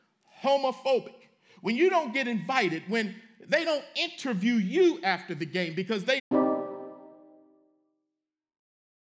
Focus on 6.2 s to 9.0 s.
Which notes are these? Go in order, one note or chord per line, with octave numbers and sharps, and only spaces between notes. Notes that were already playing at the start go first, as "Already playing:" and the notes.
C4 D#4 G4 D5 B5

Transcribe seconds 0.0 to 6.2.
homophobic, when you don't get invited, when they don't interview you after the game because they